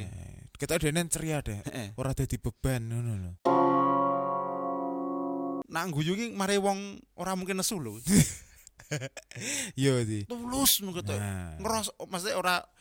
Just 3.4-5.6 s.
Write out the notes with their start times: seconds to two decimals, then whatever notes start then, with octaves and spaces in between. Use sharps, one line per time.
3.45 C#3 F3 F#3 C#4